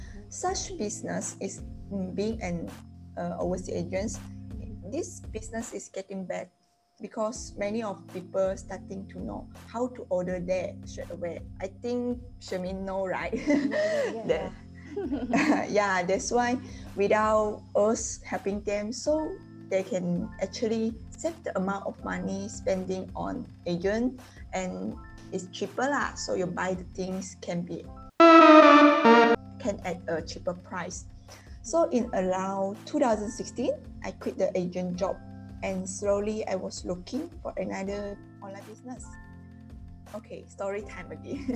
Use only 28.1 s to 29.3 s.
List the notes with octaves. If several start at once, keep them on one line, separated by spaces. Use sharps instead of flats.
E4
D#4
D4
A#3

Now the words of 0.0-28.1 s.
such business is being an uh, overseas agent. This business is getting bad because many of people starting to know how to order there straight away. I think Shamin know, right? yeah, That- yeah, that's why without us helping them, so they can actually save the amount of money spending on agent and it's cheaper lah. So you buy the things can be